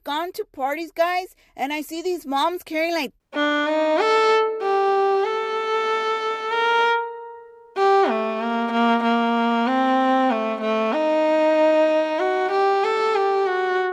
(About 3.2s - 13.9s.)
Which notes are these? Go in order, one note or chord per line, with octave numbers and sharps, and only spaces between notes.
D4
D#4
A4
G4
A4
A#4
G4
A3
A#3
A#3
A#3
C4
A3
A3
D#4
F#4
G4
A4
G4
F#4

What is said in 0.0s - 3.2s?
gone to parties, guys? And I see these moms carrying like